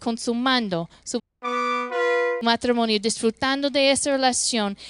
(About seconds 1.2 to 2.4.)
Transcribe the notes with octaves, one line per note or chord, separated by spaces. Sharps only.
B3 D6
F4 B4